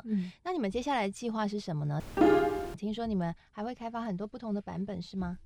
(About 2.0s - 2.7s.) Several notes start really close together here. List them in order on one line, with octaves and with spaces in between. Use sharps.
G4 F4 G#4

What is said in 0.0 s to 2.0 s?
嗯，那你们接下来的计划是什么呢？